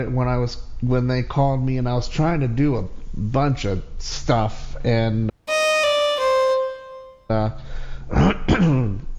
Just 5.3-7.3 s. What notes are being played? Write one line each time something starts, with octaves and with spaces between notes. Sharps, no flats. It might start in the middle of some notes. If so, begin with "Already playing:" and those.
D#5
D5
C5